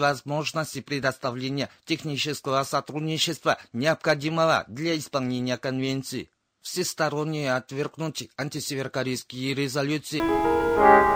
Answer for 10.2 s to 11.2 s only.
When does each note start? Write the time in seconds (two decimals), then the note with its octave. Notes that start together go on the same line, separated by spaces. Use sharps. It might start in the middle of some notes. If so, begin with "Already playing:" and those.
Already playing: E4
10.28 G#4
10.44 A#4
10.60 A#4
10.76 G#3 C#4 G4 G#4